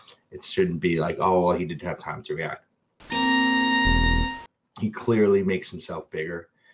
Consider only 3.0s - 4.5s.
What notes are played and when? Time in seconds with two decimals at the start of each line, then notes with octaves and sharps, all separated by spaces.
3.12 A#3 C4 A#5 A#6
3.85 E1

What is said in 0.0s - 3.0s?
It shouldn't be like, oh, well, he didn't have time to react.